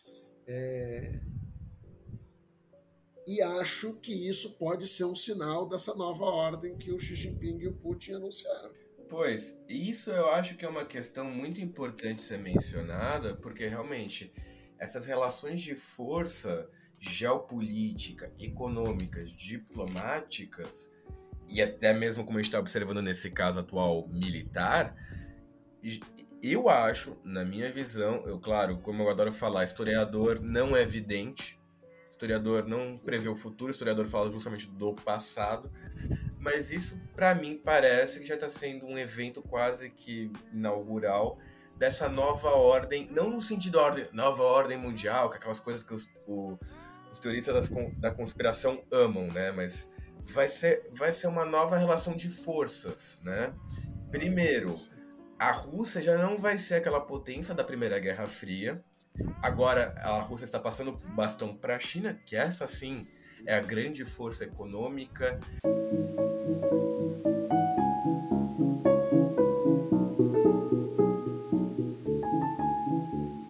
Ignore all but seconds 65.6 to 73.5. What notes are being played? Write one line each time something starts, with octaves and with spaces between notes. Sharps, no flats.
A1 C#5
G#2 E3
A1 C#5
G#2 E3
C#5
A1 B4
G#2 E3
A1 D5
G#2 E3 F#5
C#2 G#5
C#3 E3
C#2
C#3 E3
C#2 C#5
C#3 E3
C#2 B4
C#3 E3
B1
B2
A4
B1 G#4
B2
B1 G#4
B2
B1
B2
D2 A4
G#5
C#3 E3
A5
D2 G#5
C#3 E3
D2